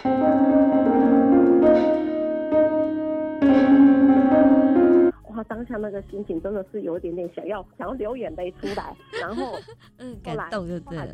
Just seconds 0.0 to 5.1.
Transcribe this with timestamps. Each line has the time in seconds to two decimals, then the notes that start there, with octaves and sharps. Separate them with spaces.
0.05 C4
0.21 D#4
0.27 C#4
0.50 D#4
0.72 C4
0.86 A#3
0.94 C4
1.02 C#4
1.32 F4
1.62 D#4
2.52 D#4
3.42 C#4
3.49 C4
3.56 C#4
3.72 C4
4.01 C#4
4.08 C4
4.16 C#4
4.31 D#4
4.75 F4